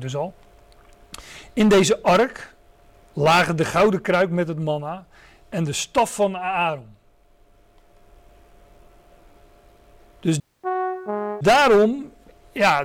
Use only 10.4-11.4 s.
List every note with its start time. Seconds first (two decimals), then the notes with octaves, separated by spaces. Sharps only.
10.65 F#4
11.07 G#3